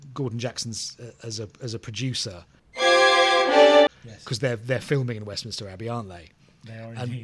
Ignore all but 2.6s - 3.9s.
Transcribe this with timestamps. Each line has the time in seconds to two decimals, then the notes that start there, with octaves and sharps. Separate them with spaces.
2.77 F4 G4 C5 D6 G#6 C7
3.47 C#4 D4 G4 A4 D5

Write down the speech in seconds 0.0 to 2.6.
Gordon Jackson's uh, as a as a producer